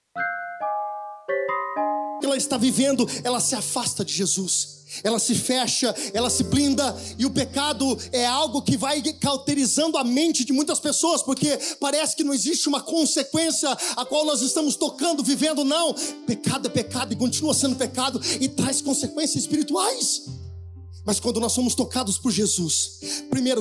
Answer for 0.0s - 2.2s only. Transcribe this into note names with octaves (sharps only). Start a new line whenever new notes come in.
F5 E6 F#6 G6 C7
D#5 G#5 D6
G4 C5 C#5 C#6 A6 B6
B5 C6 D#6 A#6 C7
D4 D#5 G#5 C6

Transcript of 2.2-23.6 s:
que ela está vivendo, ela se afasta de Jesus ela se fecha, ela se blinda, e o pecado é algo que vai cauterizando a mente de muitas pessoas, porque parece que não existe uma consequência a qual nós estamos tocando, vivendo, não. Pecado é pecado e continua sendo pecado e traz consequências espirituais. Mas quando nós somos tocados por Jesus, primeiro,